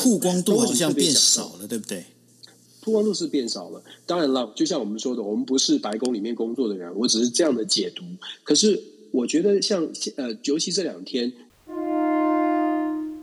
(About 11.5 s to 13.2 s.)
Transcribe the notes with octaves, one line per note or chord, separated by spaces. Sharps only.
D#4 F4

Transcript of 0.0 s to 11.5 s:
曝光度好像变少了，对不对？曝光度是变少了。当然了，就像我们说的，我们不是白宫里面工作的人，我只是这样的解读。可是我觉得像，像呃，尤其这两天